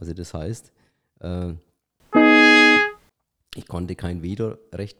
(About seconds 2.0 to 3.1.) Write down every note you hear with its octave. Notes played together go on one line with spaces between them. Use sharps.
B3 D#4 G#4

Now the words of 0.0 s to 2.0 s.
Also das heißt, äh,